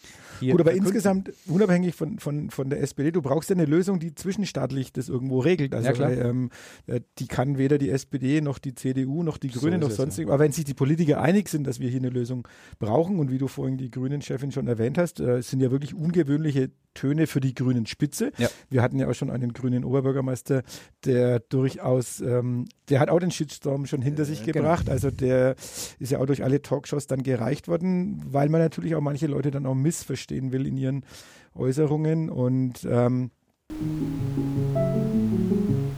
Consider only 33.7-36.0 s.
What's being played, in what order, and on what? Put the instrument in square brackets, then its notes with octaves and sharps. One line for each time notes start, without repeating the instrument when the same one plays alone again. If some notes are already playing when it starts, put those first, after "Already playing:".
Already playing: [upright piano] D#4
D#3
C#4
C#3
C#4
C#3
F#3 E5
A3
A2
F#3
G#3
C#3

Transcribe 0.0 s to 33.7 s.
hier Gut, aber insgesamt, unabhängig von, von, von der SPD, du brauchst ja eine Lösung, die zwischenstaatlich das irgendwo regelt. Also ja, ähm, äh, die kann weder die SPD noch die CDU noch die Grünen so noch sonst. Aber wenn sich die Politiker einig sind, dass wir hier eine Lösung brauchen und wie du vorhin die Grünen-Chefin schon erwähnt hast, äh, sind ja wirklich ungewöhnliche Töne für die grünen Spitze. Ja. Wir hatten ja auch schon einen grünen Oberbürgermeister, der durchaus, ähm, der hat auch den Shitstorm schon hinter äh, sich genau. gebracht. Also der ist ja auch durch alle Talkshows dann gereicht worden, weil man natürlich auch manche Leute dann auch missverstehen will in ihren Äußerungen und ähm,